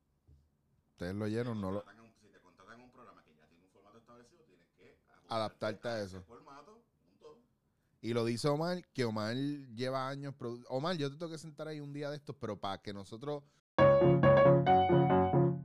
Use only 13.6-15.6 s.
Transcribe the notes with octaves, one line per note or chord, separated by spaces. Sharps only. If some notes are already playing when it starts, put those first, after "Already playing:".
C#2 C#5
C#3 F3
C#2 C#5
C#5
C#3 F3
F#2 F#5
C#3 F3
F#2
C#3 F3